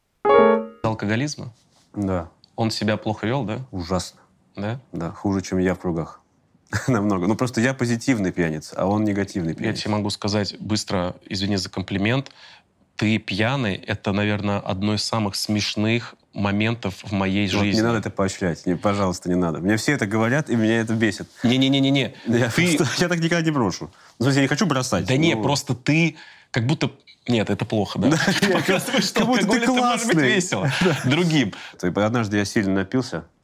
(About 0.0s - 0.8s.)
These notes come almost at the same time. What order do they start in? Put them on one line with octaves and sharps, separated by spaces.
G#4 C#5 A#4 A3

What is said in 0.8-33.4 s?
алкоголизма? Да, Он себя плохо вел, да? ужасно. Да? Да, хуже, чем я в кругах. Намного. Ну, просто я позитивный пьяница, а он негативный Я пьяница. тебе могу сказать быстро, извини за комплимент, ты пьяный, это, наверное, одно из самых смешных моментов в моей Вот жизни. не надо это поощрять. Не, пожалуйста, не надо. Мне все это говорят, и меня это бесит. Не-не-не-не-не. Я, Ты- я так никогда не брошу. Ну, в смысле, я не хочу бросать. Да не, Ну, просто ты как будто... Нет, это плохо, да? Показываешь, что как будто ты алкоголь это может быть весело. Другим. Однажды я сильно напился,